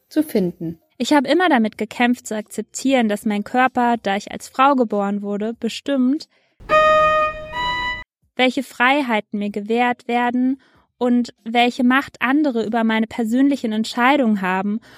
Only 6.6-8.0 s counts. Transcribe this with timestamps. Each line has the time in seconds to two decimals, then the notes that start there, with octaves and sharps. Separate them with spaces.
6.70 D#5
7.55 B5